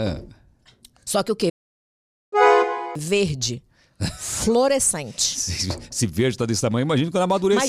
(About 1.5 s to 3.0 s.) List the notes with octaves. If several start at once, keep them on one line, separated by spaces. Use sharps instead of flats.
F4 G#4 B4 F#5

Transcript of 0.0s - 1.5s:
É. Só que o que?